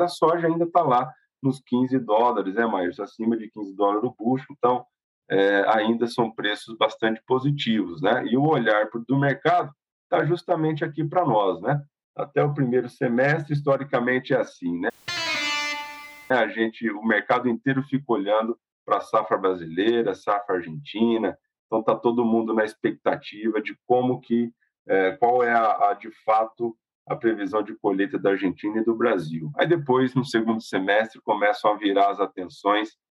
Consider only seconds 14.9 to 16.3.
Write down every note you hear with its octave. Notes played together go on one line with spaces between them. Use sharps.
F4
E4
D#4
D4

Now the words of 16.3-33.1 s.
A gente, o mercado inteiro fica olhando para a safra brasileira, safra argentina, então está todo mundo na expectativa de como que, é, qual é a, a, de fato a previsão de colheita da Argentina e do Brasil. Aí depois, no segundo semestre, começam a virar as atenções